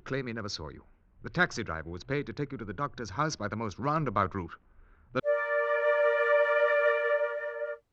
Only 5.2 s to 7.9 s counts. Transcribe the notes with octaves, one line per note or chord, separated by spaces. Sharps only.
A#4 D5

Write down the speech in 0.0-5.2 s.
claim he never saw you. The taxi driver was paid to take you to the doctor's house by the most roundabout route. The